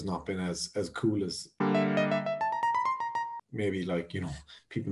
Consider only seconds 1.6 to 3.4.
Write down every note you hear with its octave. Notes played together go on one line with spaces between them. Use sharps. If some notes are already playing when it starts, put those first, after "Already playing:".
Already playing: D3 G3 A#3
E5
D#5
E5
E5
A5
A#5
A#5
B5
C6
A#5
A#5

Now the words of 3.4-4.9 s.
maybe like you know people